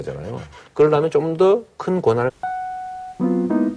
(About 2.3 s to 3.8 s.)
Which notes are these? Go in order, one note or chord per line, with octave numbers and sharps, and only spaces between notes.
F#5
F#3 B3 C4 F4
G#3 A#3 B3 D#4 E4